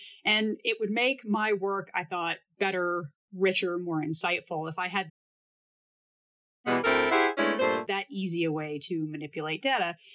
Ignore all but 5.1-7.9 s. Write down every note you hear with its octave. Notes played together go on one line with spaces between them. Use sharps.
B2 E3 G3 G#3 B3
D2 C4 E4 A4 A#4
E4 G4 G#4 C5 E5 F#5
G#3 A3 B3 C#4 D4 E4
G2 A#2 A3 C5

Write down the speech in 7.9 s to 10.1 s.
that easy a way to manipulate data.